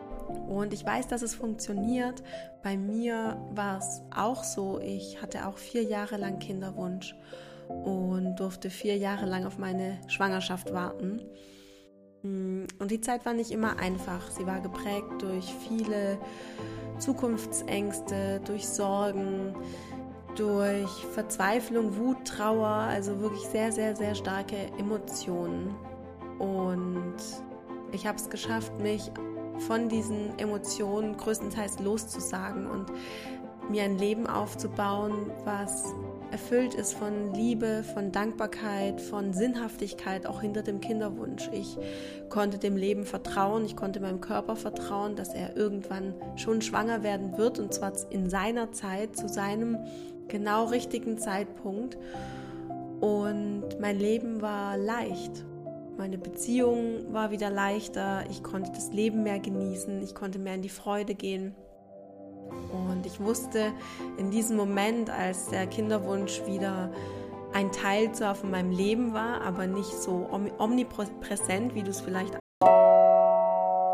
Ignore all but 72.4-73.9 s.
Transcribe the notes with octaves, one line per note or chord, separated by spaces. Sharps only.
F#3 E5